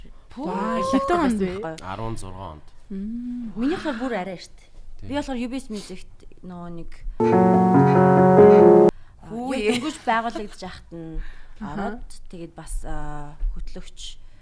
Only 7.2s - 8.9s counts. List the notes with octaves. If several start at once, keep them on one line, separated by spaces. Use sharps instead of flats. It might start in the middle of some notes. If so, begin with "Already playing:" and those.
Already playing: A#2 A4
F#3
F#3
C#3
F#3
F#3
G#3 G#4
F3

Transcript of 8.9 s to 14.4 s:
Хүү дөнгөж байгуулагдаж ахт нь ороод тэгээд бас хөтлөгч,